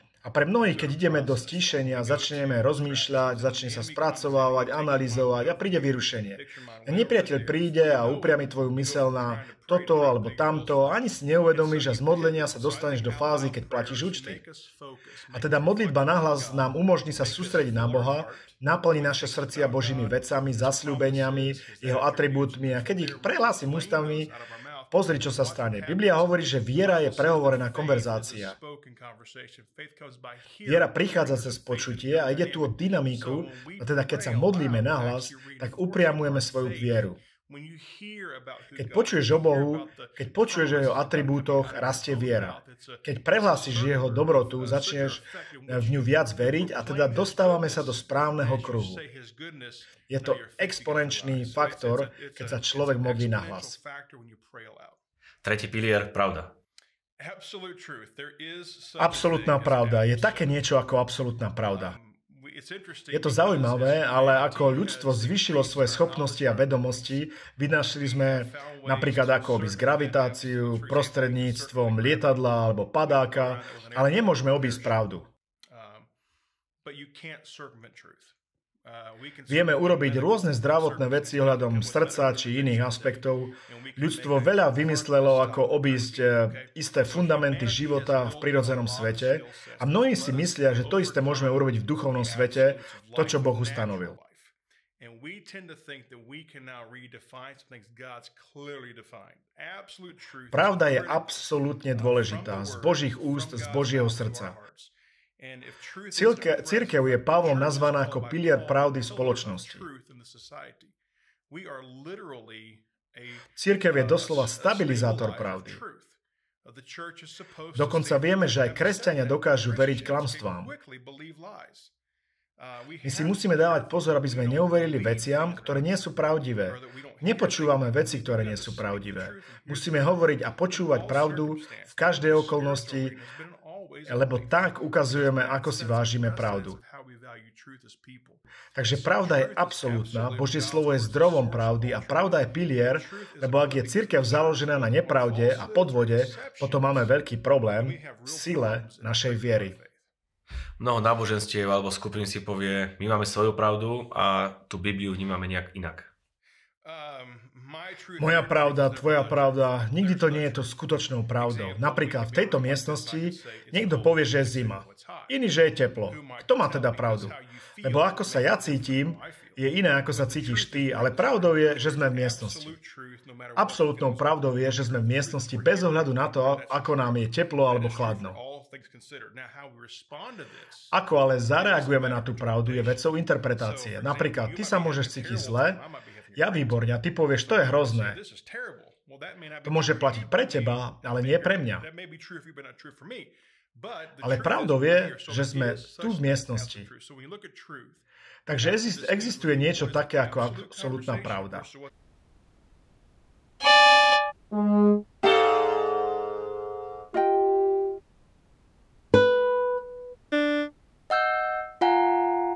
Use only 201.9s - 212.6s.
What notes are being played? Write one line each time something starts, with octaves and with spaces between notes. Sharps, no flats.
D5 G#5
G#3
G#2 G#3 G4 A4 D5 F5
F4 G4 D#5 G5
B4
D4
D#5 F#5 E6 G6
F4 F5 F#5 G#5 A#5